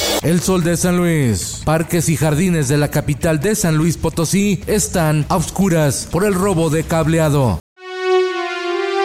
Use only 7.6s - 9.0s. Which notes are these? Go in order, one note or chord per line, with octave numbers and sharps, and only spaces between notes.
F#4
F4
G4